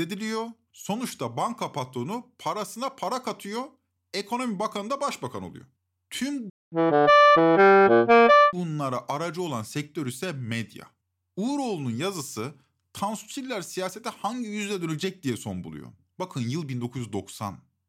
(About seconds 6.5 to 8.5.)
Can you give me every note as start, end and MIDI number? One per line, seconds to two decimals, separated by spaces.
6.74 6.90 52
6.91 7.03 50
7.07 7.32 74
7.36 7.56 52
7.57 7.87 55
7.88 8.01 46
8.08 8.26 58
8.29 8.46 74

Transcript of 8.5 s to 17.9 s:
bunlara aracı olan sektör ise medya. Uğuroğlu'nun yazısı Tansu Çiller siyasete hangi yüzle dönecek diye son buluyor. Bakın yıl 1990.